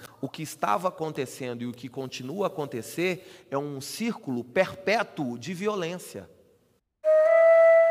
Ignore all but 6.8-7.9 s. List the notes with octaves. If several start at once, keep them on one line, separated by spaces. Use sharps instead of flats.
D#5
E5